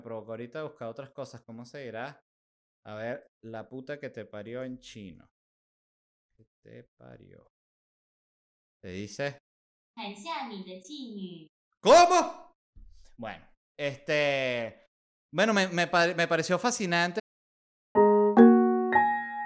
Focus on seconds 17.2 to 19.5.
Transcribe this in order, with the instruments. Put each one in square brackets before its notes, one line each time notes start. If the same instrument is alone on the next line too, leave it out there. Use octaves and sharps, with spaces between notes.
[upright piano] G#3 A#5
[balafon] A#3 A#4 [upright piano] F#4
[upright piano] G#5 A#6